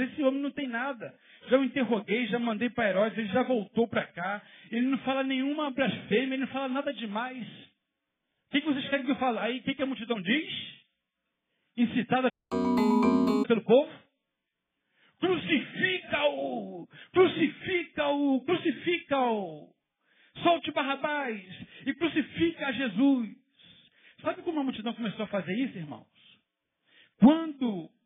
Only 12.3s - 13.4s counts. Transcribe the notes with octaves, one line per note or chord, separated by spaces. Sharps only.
F#2 B3
B3
G#3 A3
B3
F#2 C4
G#3 C#4